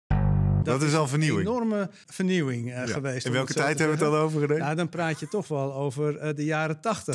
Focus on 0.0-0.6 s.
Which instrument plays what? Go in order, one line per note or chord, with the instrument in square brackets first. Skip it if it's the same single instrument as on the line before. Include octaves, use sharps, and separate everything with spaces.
[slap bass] G1